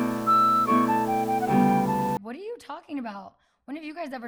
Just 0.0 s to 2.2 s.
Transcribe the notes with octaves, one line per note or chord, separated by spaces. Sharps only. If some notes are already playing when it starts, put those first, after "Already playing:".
Already playing: B2 A3 E4 A4 D5
E6
B2 A3 E4 A4 D5 C#6
A5
G5
G5
F#5
D2 C#3 G3 B3 G5
A5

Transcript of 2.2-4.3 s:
what are you talking about? When have you guys ever